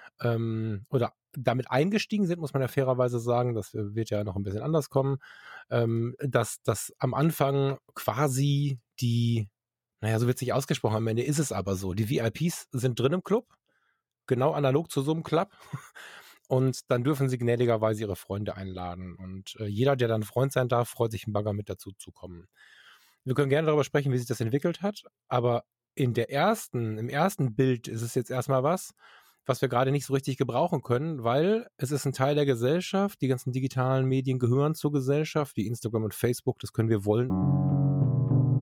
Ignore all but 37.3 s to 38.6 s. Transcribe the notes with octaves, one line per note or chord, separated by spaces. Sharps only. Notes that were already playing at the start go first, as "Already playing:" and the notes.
Already playing: F#2 D4
C#3
C#3
B2 D3
B2 D3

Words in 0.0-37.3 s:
ähm, oder damit eingestiegen sind, muss man ja fairerweise sagen, das wird ja noch ein bisschen anders kommen, ähm, dass, dass am Anfang quasi die naja, so wird es nicht ausgesprochen, am Ende ist es aber so. Die VIPs sind drin im Club, genau analog zu so einem Club. Und dann dürfen sie gnädigerweise ihre Freunde einladen. Und äh, jeder, der dann Freund sein darf, freut sich, einen Bagger mit dazu zu kommen. Wir können gerne darüber sprechen, wie sich das entwickelt hat, aber in der ersten, im ersten Bild ist es jetzt erstmal was, was wir gerade nicht so richtig gebrauchen können, weil es ist ein Teil der Gesellschaft, die ganzen digitalen Medien gehören zur Gesellschaft, wie Instagram und Facebook, das können wir wollen